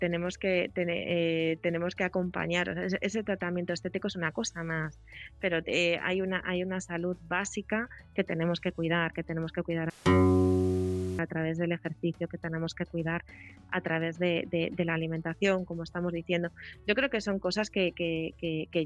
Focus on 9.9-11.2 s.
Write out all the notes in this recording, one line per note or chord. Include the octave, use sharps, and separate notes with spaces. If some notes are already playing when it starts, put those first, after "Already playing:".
F#2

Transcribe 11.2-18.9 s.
a través del ejercicio, que tenemos que cuidar a través de, la alimentación, como estamos diciendo. Yo creo que son cosas que, que,